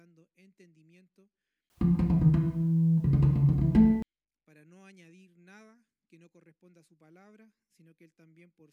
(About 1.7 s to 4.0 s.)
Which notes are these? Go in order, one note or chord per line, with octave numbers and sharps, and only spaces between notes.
F3
F3
E3
D#3
E3
C#3
D3
D#3
D3
D#3
F3
E3
A3